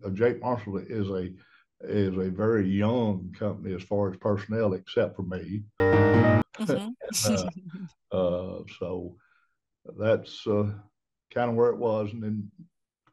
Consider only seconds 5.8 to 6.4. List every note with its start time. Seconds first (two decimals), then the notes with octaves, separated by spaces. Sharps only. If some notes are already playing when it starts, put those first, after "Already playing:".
Already playing: G2 A#4
5.93 G#2
6.14 A#2
6.24 D#5